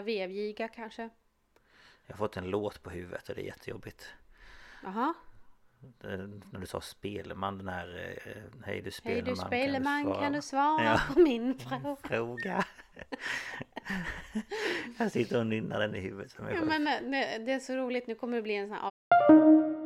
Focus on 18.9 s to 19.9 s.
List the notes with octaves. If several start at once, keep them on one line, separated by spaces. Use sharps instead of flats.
F5
D5
D#4